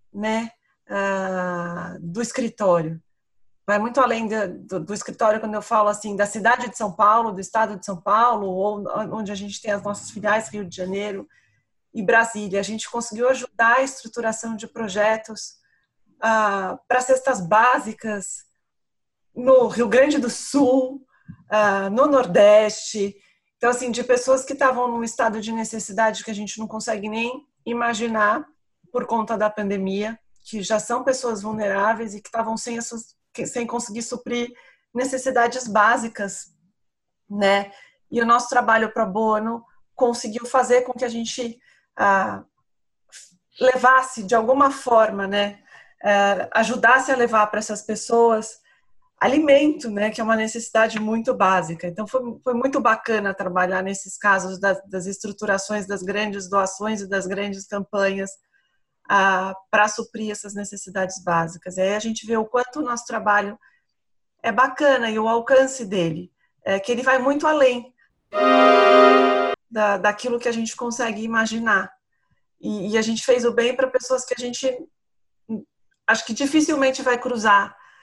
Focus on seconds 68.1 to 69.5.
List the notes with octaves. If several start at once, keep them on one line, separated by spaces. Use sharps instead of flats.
C4 G4 G#4 B4 D#5 F5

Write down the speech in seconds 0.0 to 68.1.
né, uh, do escritório. Vai muito além do, do, escritório quando eu falo assim da cidade de São Paulo, do estado de São Paulo, ou onde a gente tem as nossas filiais Rio de Janeiro e Brasília. A gente conseguiu ajudar a estruturação de projetos ah, para cestas básicas no Rio Grande do Sul, ah, no Nordeste. Então, assim, de pessoas que estavam num estado de necessidade que a gente não consegue nem imaginar por conta da pandemia, que já são pessoas vulneráveis e que estavam sem, sem conseguir suprir necessidades básicas, né? E o nosso trabalho pro bono conseguiu fazer com que a gente ah, levasse de alguma forma, né, é, ajudasse a levar para essas pessoas alimento, né, que é uma necessidade muito básica. Então foi, foi muito bacana trabalhar nesses casos das, das estruturações das grandes doações e das grandes campanhas ah, para suprir essas necessidades básicas. E aí a gente vê o quanto o nosso trabalho é bacana e o alcance dele, é que ele vai muito além